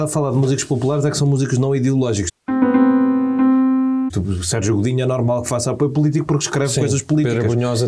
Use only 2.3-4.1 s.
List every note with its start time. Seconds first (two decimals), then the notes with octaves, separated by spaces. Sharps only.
2.48 C4
2.62 B3
2.74 C4
3.39 C4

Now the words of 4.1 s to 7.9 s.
Tipo, o Sérgio Godinho é normal que faça apoio político porque escreve Sim, coisas políticas. Pedro Brunhosa